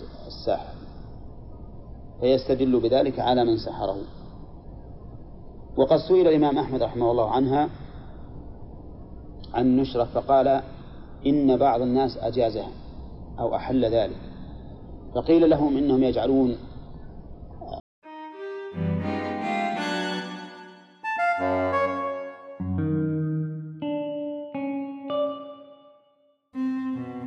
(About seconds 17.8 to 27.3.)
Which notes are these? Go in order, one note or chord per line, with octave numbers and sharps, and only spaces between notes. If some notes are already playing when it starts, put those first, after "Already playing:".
D#4
G4
F#2 E3 G3 B3
G#3 B3 C#4 D#4 F4 G4
A3 F4 G4
F#3 B3 D4 F#6 G#6
A5
F5
F#2
C#5
F#2
D#3
D4
C#4
D5
C4
B2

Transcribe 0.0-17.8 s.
الساحر. فيستدل بذلك على من سحره. وقد سئل الإمام أحمد رحمه الله عنها عن النشرة فقال إن بعض الناس أجازها أو أحل ذلك. فقيل لهم إنهم يجعلون